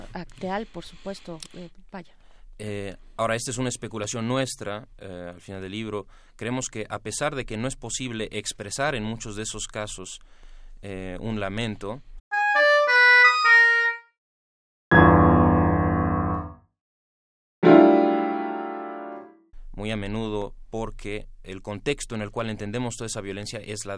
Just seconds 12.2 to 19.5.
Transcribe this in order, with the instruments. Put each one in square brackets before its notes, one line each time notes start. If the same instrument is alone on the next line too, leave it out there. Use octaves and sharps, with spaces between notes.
[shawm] G#5
D5
B4
D#6
A#4
[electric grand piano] G1 E2 F4 A#5 G#6
[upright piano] F#3 G3 A3 D4 E4 F4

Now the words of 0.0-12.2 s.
Acteal, por supuesto, eh, vaya. Eh, ahora, esta es una especulación nuestra, eh, al final del libro. Creemos que a pesar de que no es posible expresar en muchos de esos casos eh, un lamento,